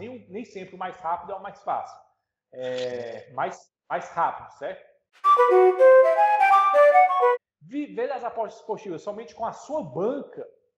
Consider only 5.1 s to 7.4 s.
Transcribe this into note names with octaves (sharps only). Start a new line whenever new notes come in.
D6
B4
F#4
C5
E5
G#5
G5
D6
D5
F#5
C#6
B4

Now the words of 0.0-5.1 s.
Nem, nem sempre o mais rápido é o mais fácil. É, mais, mais rápido, certo?